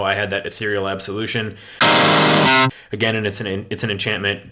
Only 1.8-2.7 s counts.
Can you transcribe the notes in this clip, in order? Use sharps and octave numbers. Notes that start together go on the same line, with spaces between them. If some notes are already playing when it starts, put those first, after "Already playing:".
D#3 G3 G#3 A#3 C4
C3